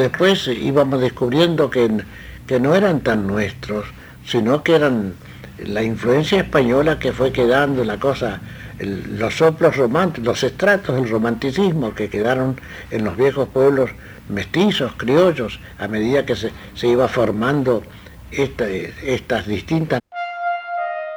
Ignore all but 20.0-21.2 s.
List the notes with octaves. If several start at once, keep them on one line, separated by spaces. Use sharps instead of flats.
F5
F5
D#5